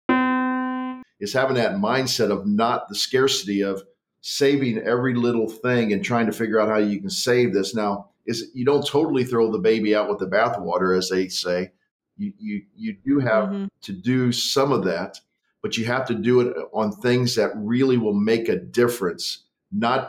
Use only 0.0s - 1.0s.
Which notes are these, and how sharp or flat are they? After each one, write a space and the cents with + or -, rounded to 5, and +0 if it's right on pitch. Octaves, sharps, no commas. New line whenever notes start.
C4 -40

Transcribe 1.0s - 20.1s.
is having that mindset of not the scarcity of saving every little thing and trying to figure out how you can save this. Now, is you don't totally throw the baby out with the bathwater, as they say. You you you do have mm-hmm. to do some of that, but you have to do it on things that really will make a difference, not